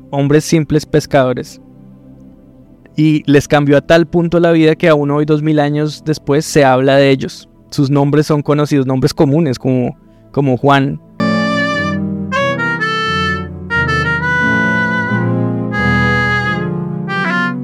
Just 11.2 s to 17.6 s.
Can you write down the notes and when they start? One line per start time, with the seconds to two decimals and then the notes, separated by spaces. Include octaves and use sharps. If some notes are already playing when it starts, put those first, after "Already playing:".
Already playing: A2 F3 A3 C#4 D5
11.68 F#2 D#3 G3
12.32 C5
12.35 C3 E3 G3 B3 C#5
12.59 A#4
12.80 A4
13.04 F2 D3 F#3
13.70 E2 C3 D#3 F#3 A#4
13.88 A4
14.05 A#4
14.22 B4
14.39 A2 F3 A3 C#4
15.06 A#2 F3 G#3 C4
15.73 E2 B2 G3 B3 G#4
16.41 D3 F3 G#3
17.08 C#3 F#3 B3 G4
17.25 E4
17.31 F4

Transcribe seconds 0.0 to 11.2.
hombres simples pescadores. Y les cambió a tal punto la vida que aún hoy, dos mil años después, se habla de ellos. Sus nombres son conocidos, nombres comunes como, como Juan